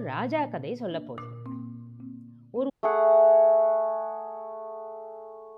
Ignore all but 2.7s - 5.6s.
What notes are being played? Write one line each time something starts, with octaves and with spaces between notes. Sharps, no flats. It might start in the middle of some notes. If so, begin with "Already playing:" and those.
A3 G#4 F#5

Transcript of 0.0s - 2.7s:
ராஜா கதை சொல்லப் போகிறேன். ஒரு